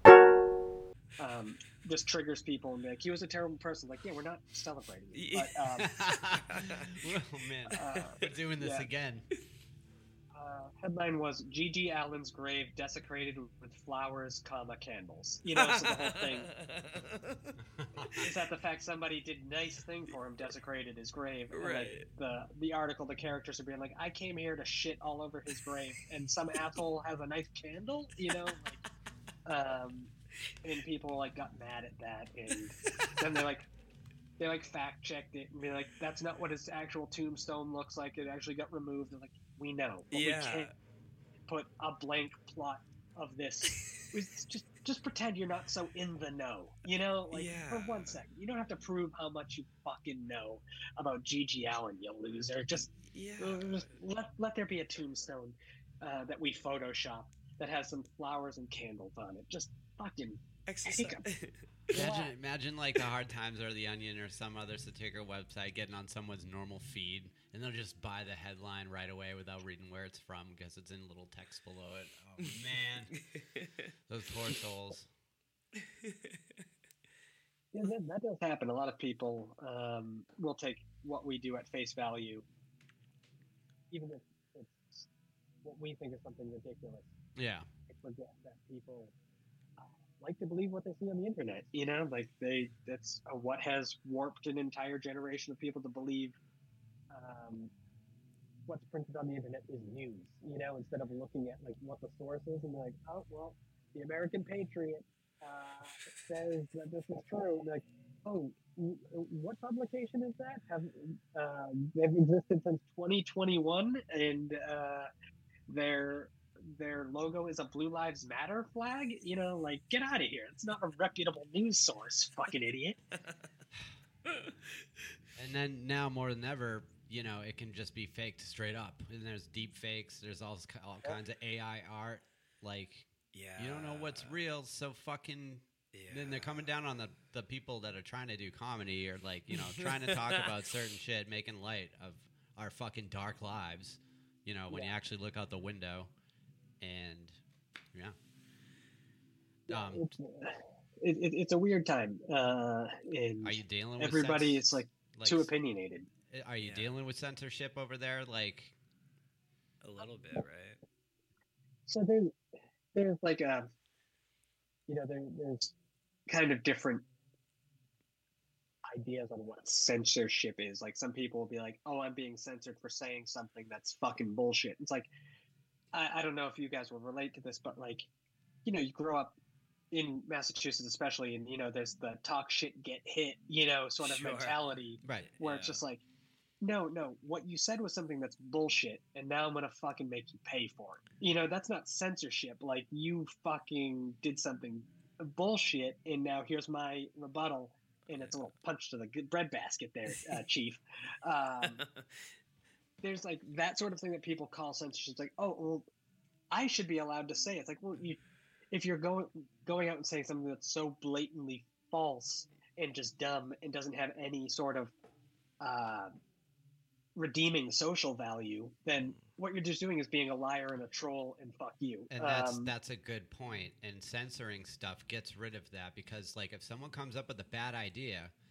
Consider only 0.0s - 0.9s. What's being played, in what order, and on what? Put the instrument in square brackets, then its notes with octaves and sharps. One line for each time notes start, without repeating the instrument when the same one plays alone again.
[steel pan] F#4 A#4 C#5 A5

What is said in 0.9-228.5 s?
um, just triggers people and be like he was a terrible person like yeah we're not celebrating it. but um, oh man, Uh, we're doing this yeah. again. Uh, headline was GG Allin's grave desecrated with flowers comma candles. You know so the whole thing. Is that the fact somebody did nice thing for him desecrated his grave and, Right. like the the article the characters are being like i came here to shit all over his grave and some asshole has a nice candle? You know like, um and people like got mad at that and then they're like they like fact checked it and be like that's not what his actual tombstone looks like. It actually got removed. They're like we know but we can't put a blank plot of this. Just just pretend you're not so in the know you know? Like for one second you don't have to prove how much you fucking know about GG Allin you loser. Just, Yeah. uh, just let, let there be a tombstone uh, that we photoshop that has some flowers and candles on it. Just fucking Exercise. Imagine, imagine like the Hard Times or the Onion or some other satirical website getting on someone's normal feed, and they'll just buy the headline right away without reading where it's from because it's in little text below it. Oh man, those poor souls. Yeah, that, that does happen. A lot of people um, will take what we do at face value, even if it's what we think is something ridiculous. Yeah, I forget that people uh, like to believe what they see on the internet. You know, like they that's uh, what has warped an entire generation of people to believe um, what's printed on the internet is news. You know, instead of looking at like what the source is and like, oh well, the American Patriot uh, says that this is true. Like, oh. What publication is that? Have uh, they've existed since 2021, and uh, they're their logo is a Blue Lives Matter flag. You know, like get out of here. It's not a reputable news source, fucking idiot. and then now more than ever, you know, it can just be faked straight up. And there's deep fakes. There's all, all kinds of AI art. Like yeah. you don't know what's real, so fucking. Yeah. Then they're coming down on the, the people that are trying to do comedy or like you know trying to talk about certain shit, making light of our fucking dark lives. You know when you actually look out the window, and yeah, Yeah, Um, it's, it, it, it's a weird time. Uh, and Are you dealing with everybody is like, like, too opinionated. Are you Yeah. dealing with censorship over there? Like, A little bit, right? So there, there's like a, you know, there, there's kind of different ideas on what censorship is. Like some people will be like, "Oh, I'm being censored for saying something that's fucking bullshit." It's like, I, I don't know if you guys will relate to this, but like, you know, you grow up in Massachusetts, especially, and you know, there's the talk shit, get hit, you know, sort of Sure. mentality right? where it's just like, no, no, what you said was something that's bullshit, and now I'm gonna fucking make you pay for it. You know, that's not censorship. Like you fucking did something bullshit, and now here's my rebuttal, and it's a little punch to the breadbasket there, uh, Chief. Um, there's like that sort of thing that people call censorship. It's like, oh, well, I should be allowed to say. it. It's like, well, you, if you're going going out and saying something that's so blatantly false and just dumb and doesn't have any sort of uh, redeeming social value, then what you're just doing is being a liar and a troll and fuck you. And that's Um, that's a good point. And censoring stuff gets rid of that because, like, if someone comes up with a bad idea,